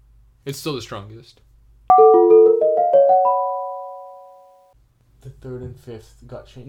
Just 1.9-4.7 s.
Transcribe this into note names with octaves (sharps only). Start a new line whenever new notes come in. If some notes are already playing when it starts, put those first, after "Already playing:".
Already playing: F#5 D6
A4
F4
A4
A#4
D#5
F5
C#5
F#5
B5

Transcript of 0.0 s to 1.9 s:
It's still the strongest.